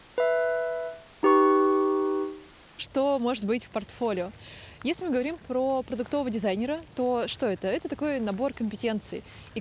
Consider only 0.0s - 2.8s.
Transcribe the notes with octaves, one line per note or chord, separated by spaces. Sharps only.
B4 E5
D#4 G4 B4 C#6